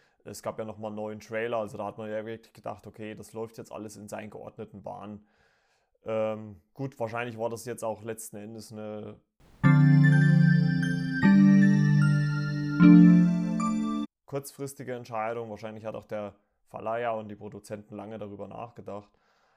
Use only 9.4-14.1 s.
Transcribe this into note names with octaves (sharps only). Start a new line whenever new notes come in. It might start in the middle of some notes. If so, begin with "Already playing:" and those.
D3 F3 C4 A6
A6
G6
A6
G6
D3 G3 D4 A#6
A6
F6
F3 A3 D4
D6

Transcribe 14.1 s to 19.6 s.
kurzfristige Entscheidung. Wahrscheinlich hat auch der Verleiher und die Produzenten lange darüber nachgedacht.